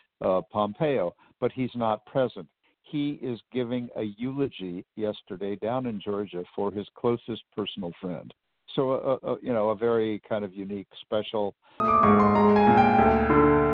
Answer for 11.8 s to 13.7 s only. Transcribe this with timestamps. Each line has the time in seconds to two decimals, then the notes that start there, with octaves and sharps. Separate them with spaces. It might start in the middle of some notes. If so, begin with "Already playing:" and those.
Already playing: A#2 A3 D#6
11.88 D6
12.03 G#2 C#6
12.20 C6
12.35 G#3 A#5
12.56 G#5
12.67 A#2
12.77 G5
12.99 D2
13.30 D3